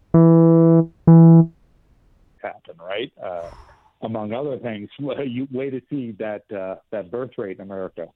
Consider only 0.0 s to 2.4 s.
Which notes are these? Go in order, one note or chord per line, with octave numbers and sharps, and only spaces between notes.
E3
E3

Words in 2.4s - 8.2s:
happen, right? Uh, among other things, you wait to see that uh, that birth rate in America